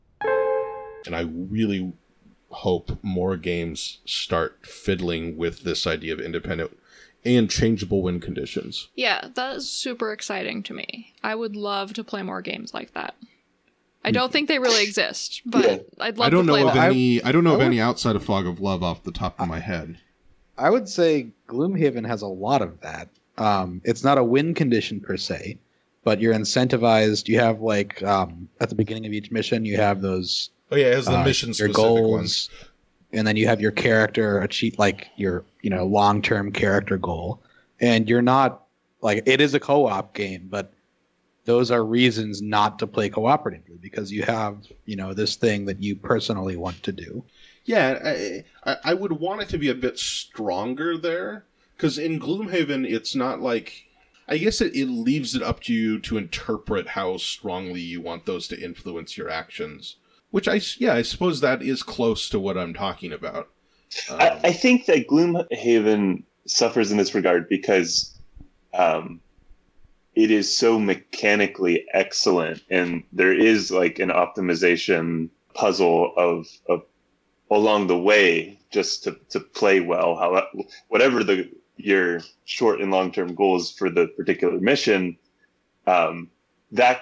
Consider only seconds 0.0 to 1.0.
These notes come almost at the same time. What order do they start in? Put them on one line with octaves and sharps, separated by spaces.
G#5 A4 C5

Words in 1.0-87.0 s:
and I really hope more games start fiddling with this idea of independent and changeable win conditions. yeah. That is super exciting to me. I would love to play more games like that. I don't think they really exist, but Yeah. I'd love I don't to play know of them. Any. I don't know I of would- any outside of Fog of Love off the top of my head. I would say Gloomhaven has a lot of that. Um, it's not a win condition per se, but you're incentivized. You have like um, at the beginning of each mission, you have those Oh yeah, it has the uh, mission specific goals, ones. And then you have your character achieve like your you know long term character goal, and you're not like it is a co op game, but those are reasons not to play cooperatively because you have you know this thing that you personally want to do. Yeah, I, I, would want it to be a bit stronger there because in Gloomhaven, it's not like. I guess it, it leaves it up to you to interpret how strongly you want those to influence your actions. Which I, yeah, I suppose that is close to what I'm talking about. Um, I, I think that Gloomhaven suffers in this regard because um, it is so mechanically excellent, and there is like an optimization puzzle of, of along the way just to, to play well. How whatever the your short and long term goals for the particular mission, um, that